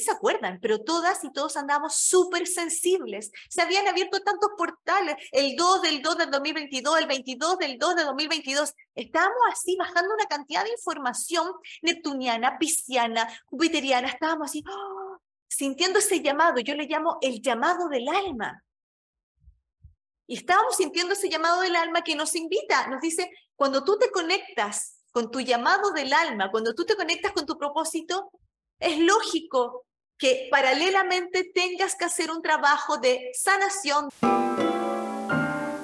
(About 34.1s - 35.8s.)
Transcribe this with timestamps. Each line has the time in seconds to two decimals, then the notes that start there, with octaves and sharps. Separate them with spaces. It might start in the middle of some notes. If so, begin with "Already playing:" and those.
34.23 G3 A#3 B3 F4 D6 E6
34.58 A3 C#4 E4 F4 B4
35.29 D#2 C4 D4 F6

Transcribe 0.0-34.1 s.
se acuerdan, pero todas y todos andábamos súper sensibles. Se habían abierto tantos portales, el 2 del 2 del 2022, el 22 del 2 del 2022. Estábamos así bajando una cantidad de información neptuniana, pisciana, jupiteriana. Estábamos así, ¡oh! sintiendo ese llamado. Yo le llamo el llamado del alma. Y estábamos sintiendo ese llamado del alma que nos invita, nos dice, cuando tú te conectas con tu llamado del alma, cuando tú te conectas con tu propósito, es lógico que paralelamente tengas que hacer un trabajo de sanación,